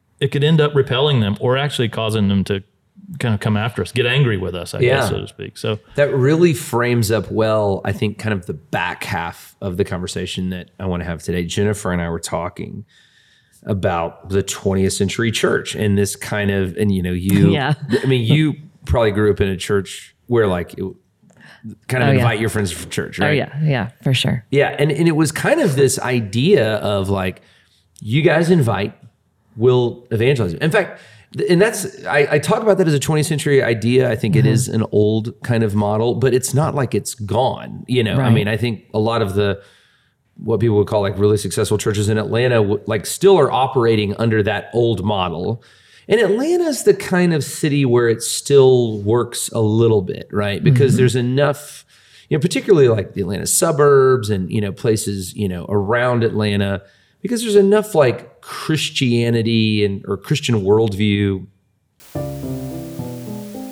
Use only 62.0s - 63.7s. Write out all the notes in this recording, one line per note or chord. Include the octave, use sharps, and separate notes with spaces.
C#2 D5
C3
E3
B2
G#3
C4